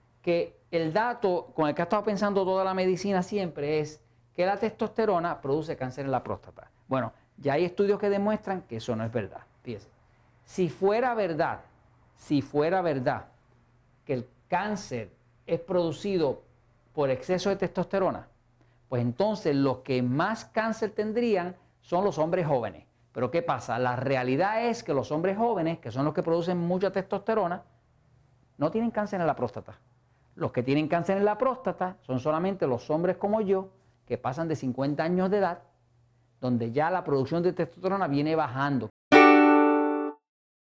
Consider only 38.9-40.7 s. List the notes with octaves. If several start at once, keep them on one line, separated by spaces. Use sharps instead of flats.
D4 F#4 G4 A4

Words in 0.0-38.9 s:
que el dato con el que ha estado pensando toda la medicina siempre es que la testosterona produce cáncer en la próstata. Bueno, ya hay estudios que demuestran que eso no es verdad. Fíjense, si fuera verdad si fuera verdad que el cáncer es producido por exceso de testosterona, pues entonces los que más cáncer tendrían son los hombres jóvenes. Pero ¿qué pasa? La realidad es que los hombres jóvenes, que son los que producen mucha testosterona, no tienen cáncer en la próstata. Los que tienen cáncer en la próstata son solamente los hombres como yo, que pasan de 50 años de edad, donde ya la producción de testosterona viene bajando.